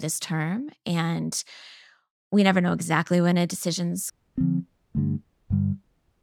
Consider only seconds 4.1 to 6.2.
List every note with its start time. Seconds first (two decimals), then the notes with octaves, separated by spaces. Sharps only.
4.38 D3 F3 C4
4.95 G2 D3 A3
5.50 G2 D3 G3